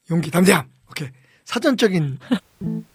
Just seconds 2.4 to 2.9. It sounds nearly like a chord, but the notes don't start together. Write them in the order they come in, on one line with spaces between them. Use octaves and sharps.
G3 E3 A3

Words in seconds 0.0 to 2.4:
용기, 담대함. 오케이. 사전적인